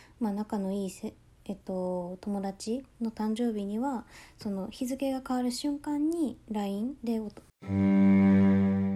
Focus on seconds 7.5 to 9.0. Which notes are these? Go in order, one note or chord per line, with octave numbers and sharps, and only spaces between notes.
G2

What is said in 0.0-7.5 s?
まあ、仲のいいせ、えっと、友達の誕生日には その日付が変わる瞬間に LINE でお